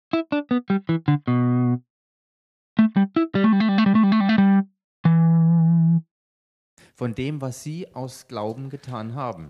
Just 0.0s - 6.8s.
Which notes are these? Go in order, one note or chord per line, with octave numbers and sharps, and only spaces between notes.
E4
D4
B3
G3
E3
D3
B2
A3
G3
E4
G3
A3
G3
A3
G3
A3
G3
A3
G3
A3
G3
A3
G3
E3